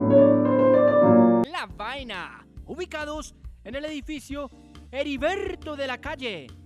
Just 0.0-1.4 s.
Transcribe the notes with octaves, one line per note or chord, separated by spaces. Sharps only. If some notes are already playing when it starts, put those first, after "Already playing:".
Already playing: A2 F#3 B3 D4
C#5
D5
C5
C5
D5
D5
A#2 F#3 A#3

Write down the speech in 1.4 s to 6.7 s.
La Vaina, ubicados en el edificio Heriberto de la Calle